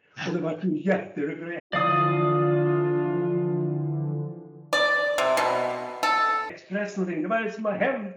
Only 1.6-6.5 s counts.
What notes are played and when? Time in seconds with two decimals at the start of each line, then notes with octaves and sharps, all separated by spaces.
1.73 D3 E3 F3 D4 F4 D5 F5 D#6
4.73 D5
5.18 C3
5.37 B2
6.03 A4